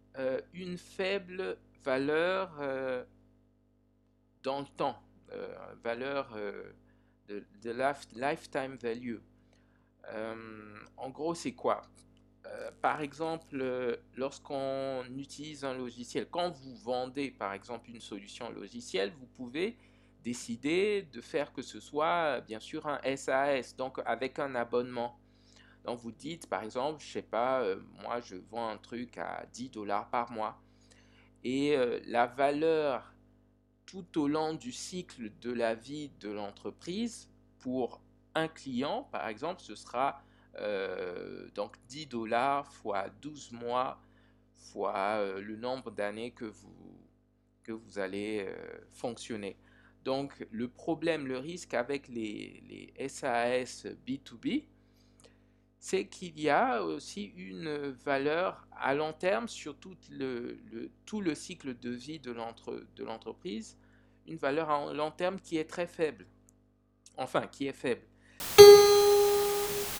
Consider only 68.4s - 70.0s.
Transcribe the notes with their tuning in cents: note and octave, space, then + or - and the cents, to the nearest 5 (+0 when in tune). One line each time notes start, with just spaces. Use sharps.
G#4 -30